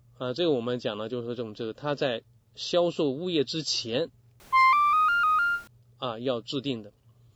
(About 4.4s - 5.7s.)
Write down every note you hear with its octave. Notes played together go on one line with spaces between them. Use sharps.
C6
D6
D#6
F6
D#6
F6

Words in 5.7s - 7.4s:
啊要制定的